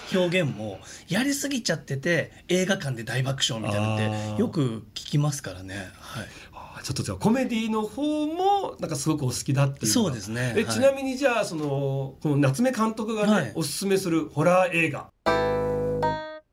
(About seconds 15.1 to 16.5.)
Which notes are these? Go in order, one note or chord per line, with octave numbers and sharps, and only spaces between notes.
G#1 E4 G4 A4 B4
D#4